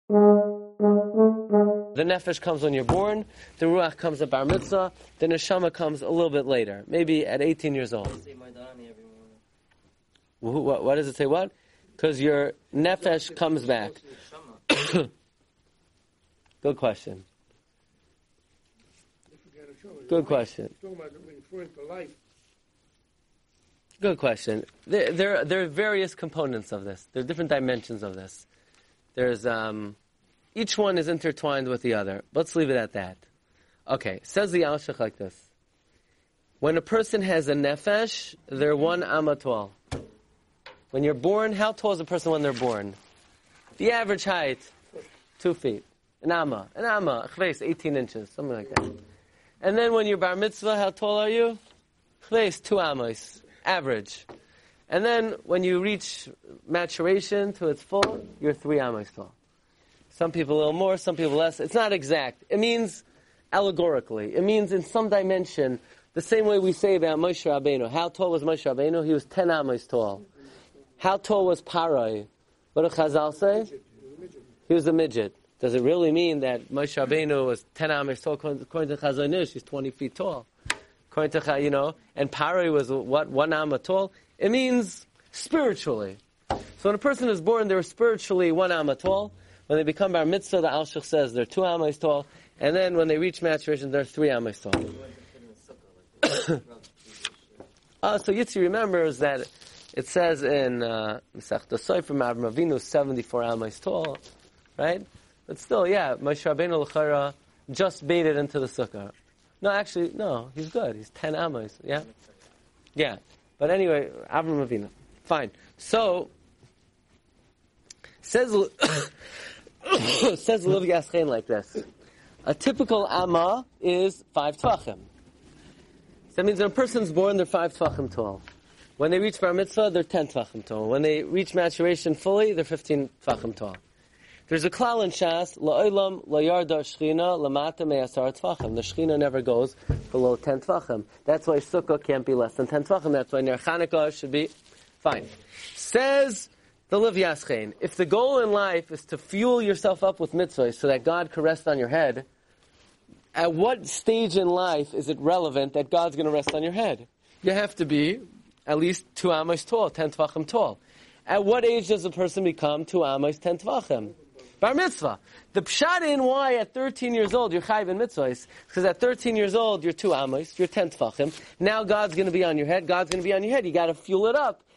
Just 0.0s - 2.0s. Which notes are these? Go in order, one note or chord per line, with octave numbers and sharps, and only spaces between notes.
G#3
G#3
A3
G#3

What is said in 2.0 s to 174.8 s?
The nefesh comes when you're born, the ruach comes at bar mitzvah, the neshama comes a little bit later, maybe at 18 years old. What, what does it say? What? Because your nefesh comes back. Good question. Good question. Good question. There, there, there, are various components of this. There are different dimensions of this. There's, um, each one is intertwined with the other. Let's leave it at that. Okay, says the Alshich like this. When a person has a nefesh, they're one amma tall. When you're born, how tall is a person when they're born? The average height, two feet. An amma. An amma, chves, 18 inches, something like that. And then when you're bar mitzvah, how tall are you? Chves, two amos average. And then when you reach maturation to its full, you're three amos tall. Some people a little more, some people less. It's not exact. It means allegorically. It means in some dimension, the same way we say about Moshe Rabbeinu. How tall was Moshe Rabbeinu? He was 10 amos tall. How tall was Parai? What did Chazal say? He was a midget. Does it really mean that Moshe Rabbeinu was 10 amos tall? According to Chazal he's 20 feet tall according to you know, and Pari was what one amma tall. It means spiritually. So when a person is born, they're spiritually one amma tall. When they become bar mitzvah, the Alshich says they're two amas tall, and then when they reach maturation, they're three amas tall. uh, so Yitzi remembers that it says in uh, the Sofer Avram Avinu, 74 amas tall, right? But still, yeah, Moshe Rabbeinu L'chara just it into the sukkah. No, actually, no. He's good. He's ten amos. Yeah, yeah. But anyway, Avram Avinu. Fine. So says says Lev Yaschein like this. A typical amma is five tvachim. So that means when a person's born, they're five tvachim tall. When they reach bar mitzvah, they're ten tvachim tall. When they reach maturation fully, they're fifteen tvachim tall. There's a klal in Shas, la'olam la'yarda shchina lamata me'asar tvachim. The shchina never goes below 10 tvachim. That's why sukkah can't be less than 10 tvachim. That's why Ner Chanukah should be fine. Says the liv yaschein. If the goal in life is to fuel yourself up with mitzvahs so that God can rest on your head, at what stage in life is it relevant that God's going to rest on your head? You have to be at least two amos tall, ten tvachim tall. At what age does a person become two amos, ten tvachim? Bar mitzvah. The pshat in why at 13 years old you're chayv in mitzvahs, because at 13 years old you're two amos, you're ten tvachim. Now God's going to be on your head. God's going to be on your head. You got to fuel it up.